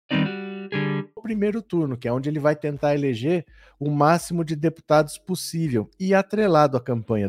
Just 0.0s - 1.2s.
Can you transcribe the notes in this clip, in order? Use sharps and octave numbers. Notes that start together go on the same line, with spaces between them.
D#3 G3 B3 C4 D#4 D5
G3 F#4
D3 G3 G#4